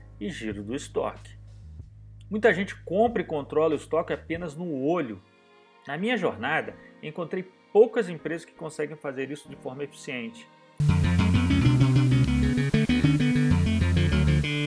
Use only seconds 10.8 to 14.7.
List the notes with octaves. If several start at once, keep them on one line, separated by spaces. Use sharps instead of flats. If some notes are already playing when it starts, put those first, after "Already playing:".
Already playing: D3
F2
F2 F3
F2 G#3
F2 B3
C#2 C#4
B2 D4
B2 C#4
B2 D4
C#2 C#4
C#2 B3
C#3
C#3
D3 A3
D2 B3
D3 C#4
D3 B3
D3
F2
F2 A3
F2 F3
D3 F3
D2 F#3
D3 F3
D3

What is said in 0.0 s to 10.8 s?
e giro do estoque. Muita gente compra e controla o estoque apenas no olho. Na minha jornada, encontrei poucas empresas que conseguem fazer isso de forma eficiente.